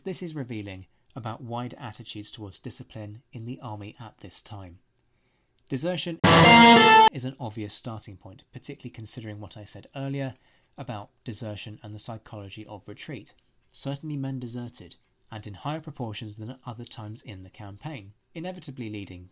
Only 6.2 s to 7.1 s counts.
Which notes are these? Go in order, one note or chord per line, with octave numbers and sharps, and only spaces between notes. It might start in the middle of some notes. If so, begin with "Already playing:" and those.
F#2 E3
A#3 F5
A4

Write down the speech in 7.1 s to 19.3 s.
is an obvious starting point, particularly considering what I said earlier about desertion and the psychology of retreat. Certainly, men deserted, and in higher proportions than at other times in the campaign, inevitably leading